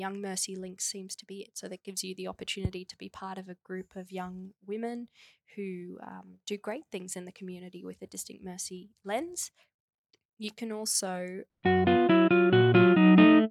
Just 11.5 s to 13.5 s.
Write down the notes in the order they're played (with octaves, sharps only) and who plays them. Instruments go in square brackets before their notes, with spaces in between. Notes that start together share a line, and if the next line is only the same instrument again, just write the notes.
[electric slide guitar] F#2 F#4
B3 F4
F#3 E4
F#3 F4
A#2 F#4
F#3 F4
F#3 D#4
A3 D#4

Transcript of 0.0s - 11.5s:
Young Mercy Links seems to be it. So that gives you the opportunity to be part of a group of young women who um, do great things in the community with a distinct mercy lens. You can also